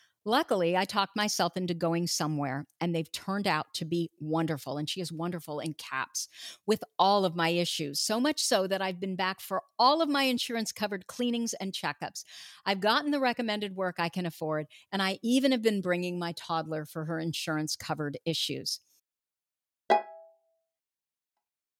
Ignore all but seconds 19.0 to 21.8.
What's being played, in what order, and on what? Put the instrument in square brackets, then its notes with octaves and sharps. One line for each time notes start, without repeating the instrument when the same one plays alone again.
[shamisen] E5 G#5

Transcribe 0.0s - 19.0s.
Luckily, I talked myself into going somewhere and they've turned out to be wonderful. And she is wonderful in caps with all of my issues. So much so that I've been back for all of my insurance covered cleanings and checkups. I've gotten the recommended work I can afford. And I even have been bringing my toddler for her insurance covered issues.